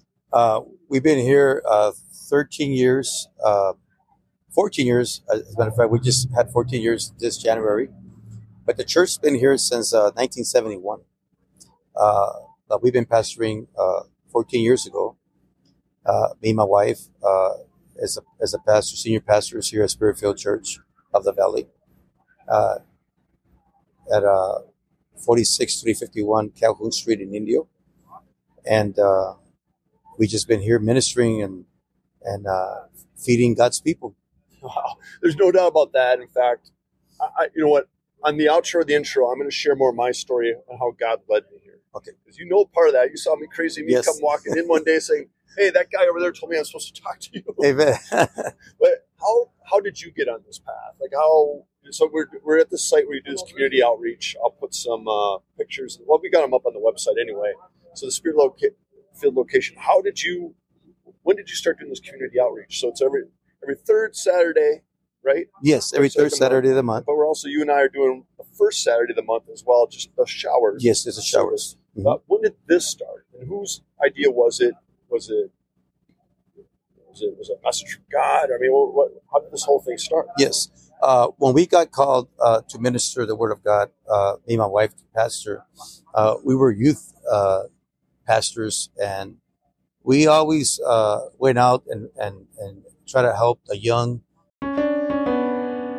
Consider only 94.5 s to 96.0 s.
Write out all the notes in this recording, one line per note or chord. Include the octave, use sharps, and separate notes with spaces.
C#4
D4
C#4
B3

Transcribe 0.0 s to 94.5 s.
Uh, we've been here uh, 13 years, uh, 14 years. uh, As a matter of fact, we just had 14 years this January. But the church's been here since uh, 1971. Uh, but we've been pastoring uh, 14 years ago. Uh, me and my wife, uh, as a as a pastor, senior pastors here at Spirit Filled Church of the Valley, uh, at uh, 46351 Calhoun Street in Indio, and uh, we just been here ministering and and uh, feeding God's people. Wow, there's no doubt about that. In fact, I, I, you know what? On the outro of the intro, I'm going to share more of my story on how God led me here. Okay. Because you know part of that. You saw me crazy me Yes. come walking in one day saying, "Hey, that guy over there told me I'm supposed to talk to you." Amen. But how how did you get on this path? Like how? So we're we're at this site where you do this community outreach. I'll put some uh, pictures. Well, we got them up on the website anyway. So the Spirit Filled location. How did you? When did you start doing this community outreach? So it's every every third Saturday, right? yes, every third Saturday of the month. But we're also you and I are doing the first Saturday of the month as well, just the showers. Yes, there's a showers. Mhm. But when did this start? And whose idea was it? Was it? Was it was it a message from God? I mean, what, what, how did this whole thing start? Yes. Uh, when we got called uh, to minister the word of God, uh, me and my wife, pastor, uh, we were youth uh, pastors, and we always uh, went out and, and, and try to help the young,